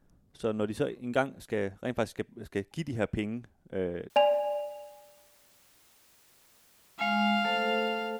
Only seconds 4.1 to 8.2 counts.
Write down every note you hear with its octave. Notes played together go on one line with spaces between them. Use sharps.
D5 G#5 F7
G#3 F5 G#5
A3 A4 C5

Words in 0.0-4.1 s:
Så når de så engang skal, rent faktisk skal, skal give de her penge øh,